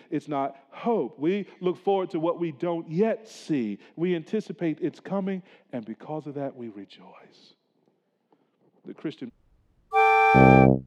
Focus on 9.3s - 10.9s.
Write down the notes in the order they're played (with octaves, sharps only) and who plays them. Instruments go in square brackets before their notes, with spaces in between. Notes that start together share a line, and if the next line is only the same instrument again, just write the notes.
[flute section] A4 G5 D6
[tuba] C2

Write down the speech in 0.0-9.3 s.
it's not hope. We look forward to what we don't yet see. We anticipate its coming, and because of that, we rejoice. The Christian